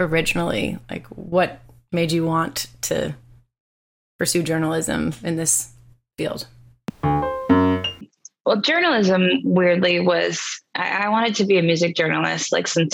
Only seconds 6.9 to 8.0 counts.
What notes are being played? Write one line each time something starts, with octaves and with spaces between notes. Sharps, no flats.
D2
C5
F#2
F7